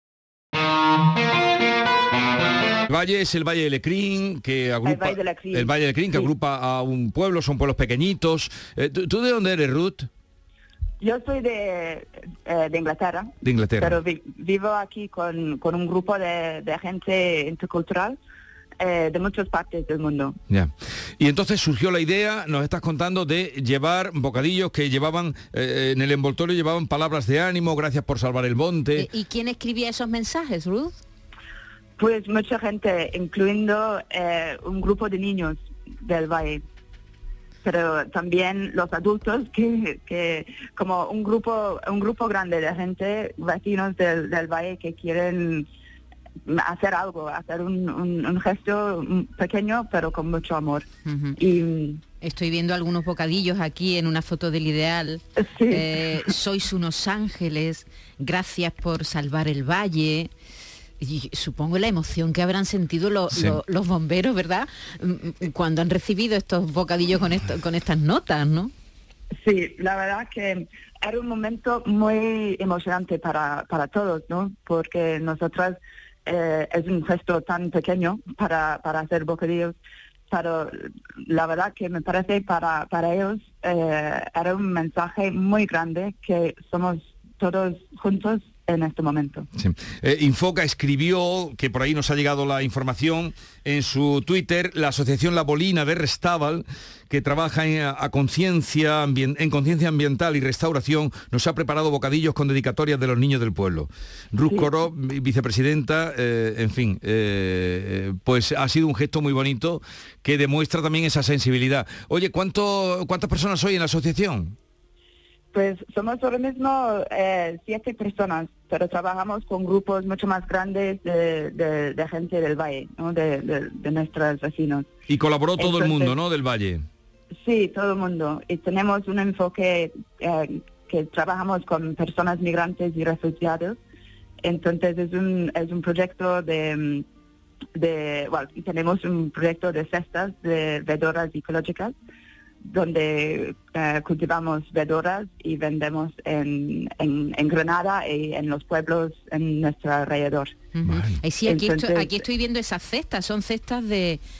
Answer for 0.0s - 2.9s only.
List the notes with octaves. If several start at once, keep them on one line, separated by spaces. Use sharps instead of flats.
D#3
A#3
F4
A#3
B4
B2
F3
A3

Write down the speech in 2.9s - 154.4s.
valle es el Valle de Lecrín, que agrupa... Valle el Valle de Lecrín, que Sí. agrupa a un pueblo, son pueblos pequeñitos. Eh, ¿tú, tú de dónde eres, Ruth? yo soy de, eh, de Inglaterra, De Inglaterra. pero vi- vivo aquí con, con un grupo de, de gente intercultural eh, de muchas partes del mundo. Ya. Y entonces surgió la idea, nos estás contando, de llevar bocadillos que llevaban, eh, en el envoltorio llevaban palabras de ánimo, gracias por salvar el monte. ¿Y quién escribía esos mensajes, Ruth? Pues mucha gente, incluyendo eh, un grupo de niños del valle, pero también los adultos que, que como un grupo un grupo grande de gente, vecinos del, del valle que quieren hacer algo, hacer un, un- un gesto pequeño pero con mucho amor. Y Estoy viendo algunos bocadillos aquí en una foto del ideal. Eh, sois unos ángeles, gracias por salvar el valle. Y supongo la emoción que habrán sentido lo- Sí. lo- los bomberos, ¿verdad? Mm, mm, Cuando han recibido estos bocadillos con, esto- con estas notas, ¿no? Sí, la verdad que era un momento muy emocionante para, para todos, ¿no? Porque nosotras eh, es un gesto tan pequeño para, para hacer bocadillos, pero la verdad que me parece para, para ellos eh, era un mensaje muy grande que somos todos juntos en este momento. Sí. Eh, Infoca escribió, que por ahí nos ha llegado la información, en su Twitter, la Asociación La Bolina de Restábal, que trabaja en, a conciencia ambien- en conciencia ambiental y restauración, nos ha preparado bocadillos con dedicatorias de los niños del pueblo. Ruth Sí. Vicepresidenta, eh, en fin, eh, pues ha sido un gesto muy bonito que demuestra también esa sensibilidad. Oye, ¿cuánto, ¿cuántas personas hoy en la asociación? Pues somos ahora mismo eh, siete personas, pero trabajamos con grupos mucho más grandes de, de- de gente del valle, ¿no? de, nuestros vecinos. Y colaboró todo el mundo, ¿no? Del Valle. Sí, todo el mundo. Y tenemos un enfoque eh, que trabajamos con personas migrantes y refugiados. Entonces es un, es un proyecto de, de, bueno, tenemos un proyecto de cestas de vedoras ecológicas donde eh, cultivamos vedoras y vendemos en, en, en Granada y en los pueblos en nuestro alrededor. Eh, sí, aquí, estoy, Entonces- aquí estoy viendo esas cestas, son cestas de,